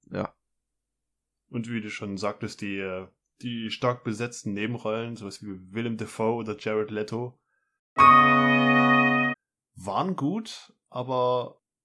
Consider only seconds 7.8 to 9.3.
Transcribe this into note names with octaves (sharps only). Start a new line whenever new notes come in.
C#3 B3 D#5 C#6 D#6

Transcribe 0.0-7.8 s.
Ja. Und wie du schon sagtest, die, äh, die stark besetzten Nebenrollen, sowas wie Willem Dafoe oder Jared Leto,